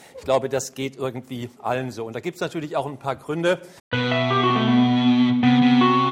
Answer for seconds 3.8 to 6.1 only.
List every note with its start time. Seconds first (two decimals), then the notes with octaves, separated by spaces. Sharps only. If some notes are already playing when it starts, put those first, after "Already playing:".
3.93 B2 B4
4.11 E5
4.31 G4
4.43 F#4
4.50 B3
4.56 A3
4.68 B3
5.43 C3 B3
5.62 C3
5.81 F#4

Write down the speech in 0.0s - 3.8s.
Ich glaube, das geht irgendwie allen so. Und da gibt es natürlich auch ein paar Gründe,